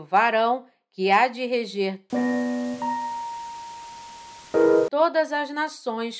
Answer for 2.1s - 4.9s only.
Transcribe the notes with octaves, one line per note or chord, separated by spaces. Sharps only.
B3 D5 A#6
A#5
E4 G#4 A#4 B4 D#5